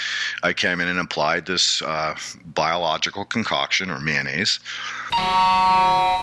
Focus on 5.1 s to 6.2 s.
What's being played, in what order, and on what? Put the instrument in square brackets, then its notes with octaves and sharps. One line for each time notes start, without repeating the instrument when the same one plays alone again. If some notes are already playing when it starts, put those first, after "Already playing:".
[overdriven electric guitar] F#5 A#5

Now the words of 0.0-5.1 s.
I came in and applied this uh, biological concoction or mayonnaise.